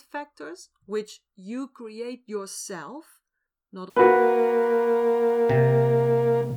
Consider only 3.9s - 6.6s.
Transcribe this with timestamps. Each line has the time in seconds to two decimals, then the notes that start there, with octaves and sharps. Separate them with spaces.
3.96 A#3 F#4 B4
5.49 C3